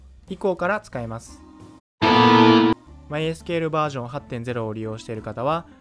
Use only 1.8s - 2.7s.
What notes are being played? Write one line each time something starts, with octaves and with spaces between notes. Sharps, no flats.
A#2 A#3 B3 E4 A4 A5 A#5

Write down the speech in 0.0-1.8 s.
以降から使えます。